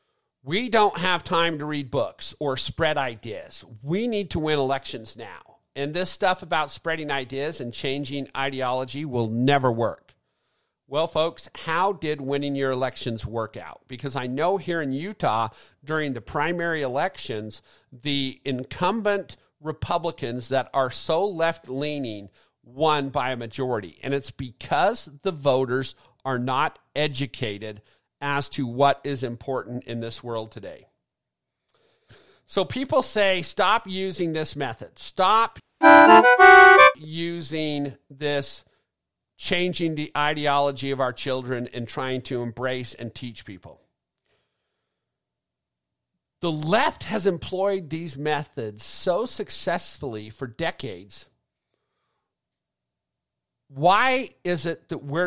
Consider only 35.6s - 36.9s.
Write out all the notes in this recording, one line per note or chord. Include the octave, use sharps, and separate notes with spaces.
D4 E4 G5
A3 E4 F4 A4 F6
B4 F#5
F#4 G4 F#5 C#6
C5 D5 C#6 D6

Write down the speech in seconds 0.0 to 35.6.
We don't have time to read books or spread ideas. We need to win elections now. And this stuff about spreading ideas and changing ideology will never work. Well, folks, how did winning your elections work out? Because I know here in Utah, during the primary elections, the incumbent Republicans that are so left leaning won by a majority. And it's because the voters are not educated as to what is important in this world today. So people say, stop using this method. Stop